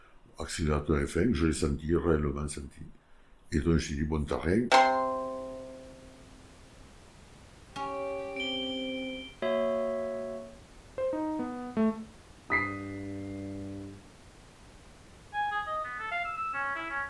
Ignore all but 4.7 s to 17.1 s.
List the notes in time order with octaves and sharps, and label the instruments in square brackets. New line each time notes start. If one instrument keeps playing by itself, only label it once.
[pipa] C3 C6
[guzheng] C#4 [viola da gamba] G4
[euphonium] C4 [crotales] D7 G7
[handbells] A#3 F#4 C#5 E5
[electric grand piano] C5
D#4
B3
A3
[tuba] G2 [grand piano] D#6 B6 C7
[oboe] G#5
G#4
D#5
B3
A4
F5
E6
E6
C#4
E4
C#4